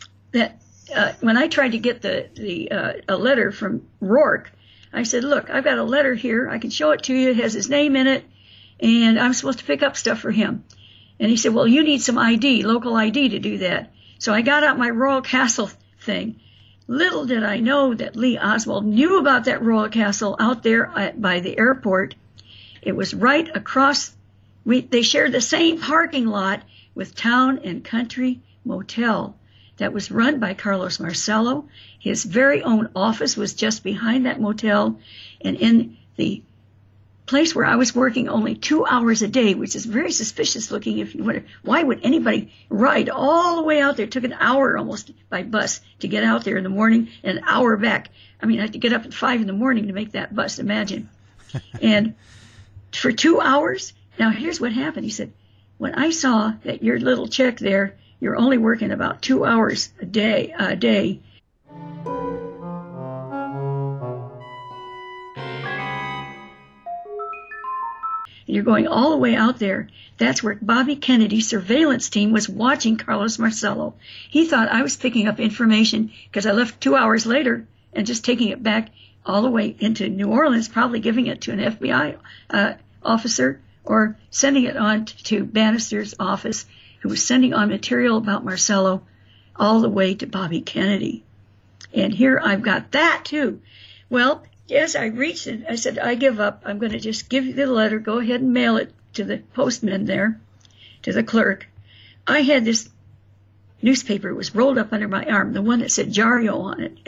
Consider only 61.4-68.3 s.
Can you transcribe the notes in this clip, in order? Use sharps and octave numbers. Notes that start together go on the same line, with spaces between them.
C#3 E3 D4
B1 F3 C#4 A#4 B4 G5
F3
C3
C#4
C#3
B2
B5
F#4
C#2 C3 F#4 A4 A#4 C5 F5 C6
G3 C4 F#4 G#4 C5 D6 G#6 B6
B5 D#6 C#7
F5
G#4
E6
D#7
A6
C6
A#5
E6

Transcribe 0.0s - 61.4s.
that, uh, when I tried to get the, the, uh, a letter from Rourke, I said, look, I've got a letter here. I can show it to you. It has his name in it and I'm supposed to pick up stuff for him. And he said, well, you need some ID, local ID to do that. So I got out my Royal Castle thing. Little did I know that Lee Oswald knew about that Royal Castle out there at, by the airport. It was right across, we, they shared the same parking lot with Town and Country Motel that was run by Carlos Marcello. His very own office was just behind that motel and in the place where I was working only two hours a day, which is very suspicious looking if you wonder why would anybody ride all the way out there? It took an hour almost by bus to get out there in the morning and an hour back. I mean, I had to get up at five in the morning to make that bus, imagine. and for two hours, now here's what happened. He said, when I saw that your little check there, you're only working about two hours a day, a day,